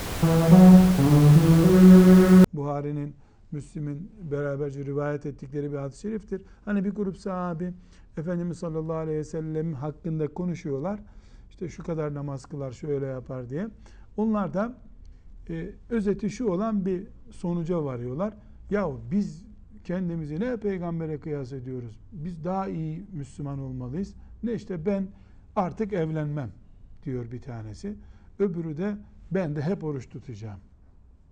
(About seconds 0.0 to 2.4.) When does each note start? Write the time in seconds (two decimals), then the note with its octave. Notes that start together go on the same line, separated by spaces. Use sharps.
0.22 E3
0.51 F#3
0.98 C#3
1.07 D3
1.35 E3
1.64 F#3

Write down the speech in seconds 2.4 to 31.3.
Buhari'nin, Müslim'in beraberce rivayet ettikleri bir hadis-i şeriftir. Hani bir grup sahabi Efendimiz sallallahu aleyhi ve sellem hakkında konuşuyorlar. İşte şu kadar namaz kılar, şöyle yapar diye. Onlar da e, özeti şu olan bir sonuca varıyorlar. Ya biz kendimizi ne peygambere kıyas ediyoruz? Biz daha iyi Müslüman olmalıyız. Ne işte ben artık evlenmem diyor bir tanesi. Öbürü de ben de hep oruç tutacağım.